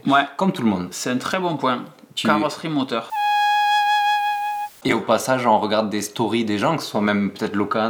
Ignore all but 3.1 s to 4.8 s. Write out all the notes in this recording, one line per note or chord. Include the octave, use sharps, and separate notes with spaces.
A5
G#5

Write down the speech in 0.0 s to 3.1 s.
Ouais, comme tout le monde. c'est un très bon point. Tu- Carrosserie moteur.